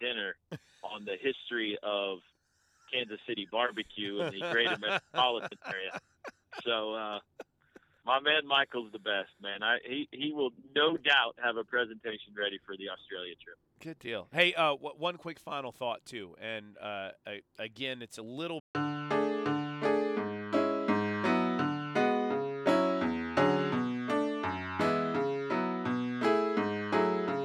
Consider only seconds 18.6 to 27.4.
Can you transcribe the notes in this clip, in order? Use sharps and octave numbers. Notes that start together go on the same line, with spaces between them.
D3
A3 D4 G#4
D3
A3 D4 G#4
G#2
G#3 C#4 E4
G#2
F#3 B3 E4
D3
G#3 B3 F#4
C#3
F#3 C#4 E4
E2
D3 F#3 C#4 G#4
B2
A3 D4
F#2
E3 G#3 B3 E4
C#3
F#3 B3 E4
B2
A3 E4 G#4
G#2
F#3 A3 E4 G#4
C#3